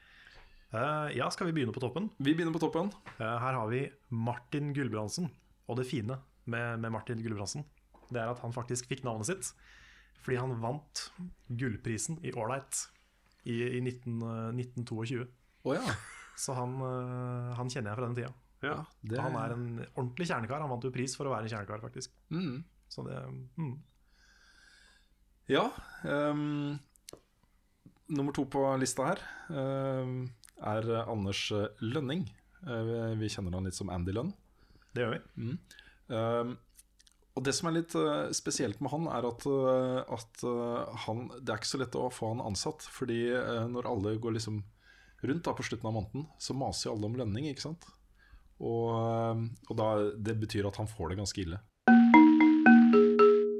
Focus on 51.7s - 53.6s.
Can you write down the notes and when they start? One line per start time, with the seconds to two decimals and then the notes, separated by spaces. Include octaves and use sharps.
51.88 A#3
52.14 D#4
52.41 D#4
52.66 A#3
52.93 G#4
53.19 G#4